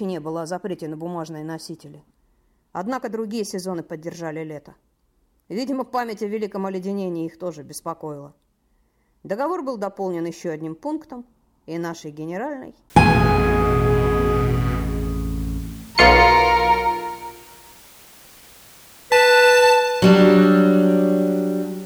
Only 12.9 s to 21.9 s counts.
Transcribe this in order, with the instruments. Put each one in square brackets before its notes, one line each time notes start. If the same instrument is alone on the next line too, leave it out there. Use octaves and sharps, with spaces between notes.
[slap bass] A1 F2 [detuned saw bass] B2 [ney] G#4 [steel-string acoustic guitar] G#5
[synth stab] B1 F4 C#7 [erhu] A#4
[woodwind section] B4 [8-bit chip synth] A5
[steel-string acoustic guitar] F#3 G3 D4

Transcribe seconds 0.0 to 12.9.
не было о запрете на бумажные носители. Однако другие сезоны поддержали лето. Видимо, память о великом оледенении их тоже беспокоила. Договор был дополнен еще одним пунктом, и нашей генеральной